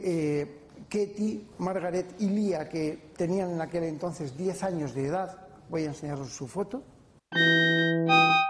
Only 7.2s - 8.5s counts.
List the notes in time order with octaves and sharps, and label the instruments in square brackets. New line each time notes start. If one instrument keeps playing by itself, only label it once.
[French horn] E3 [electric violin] G6 A#6
[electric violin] G5 D#6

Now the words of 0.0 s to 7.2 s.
eh, Margaret y Lía, que tenían en aquel entonces 10 años de edad, voy a enseñaros su foto,